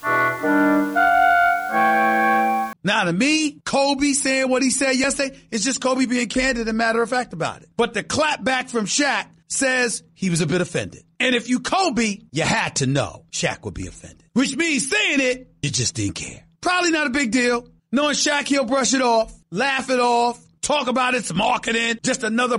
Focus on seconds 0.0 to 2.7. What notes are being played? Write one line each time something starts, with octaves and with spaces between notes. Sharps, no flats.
E2 B2 D4 E5 C#6
D#3 G3 D4
F5 F#5
E3 A3 C#5 G5